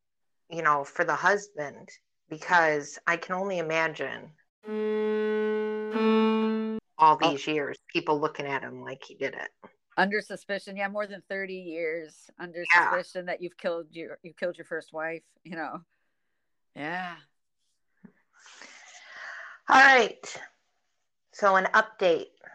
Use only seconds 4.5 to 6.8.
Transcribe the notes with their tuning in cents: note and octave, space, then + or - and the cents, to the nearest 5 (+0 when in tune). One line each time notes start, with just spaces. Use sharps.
A3 -45
A3 +0